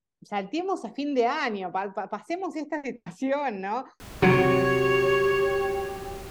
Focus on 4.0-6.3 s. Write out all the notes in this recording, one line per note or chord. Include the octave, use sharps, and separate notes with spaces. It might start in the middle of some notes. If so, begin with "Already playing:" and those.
C3 F#3 G4 C#5